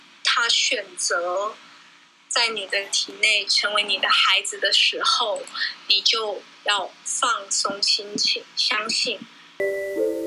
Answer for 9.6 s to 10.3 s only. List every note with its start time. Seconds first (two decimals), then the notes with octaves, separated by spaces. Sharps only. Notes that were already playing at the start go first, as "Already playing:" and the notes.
Already playing: G4 B4 D5 B6
9.96 E4 A4 C5